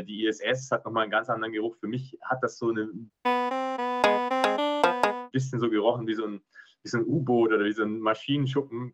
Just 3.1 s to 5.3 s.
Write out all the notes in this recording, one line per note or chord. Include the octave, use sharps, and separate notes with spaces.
B3
C4
B3
G#3 B3
C4
G#3
D4
F3 B3
G#3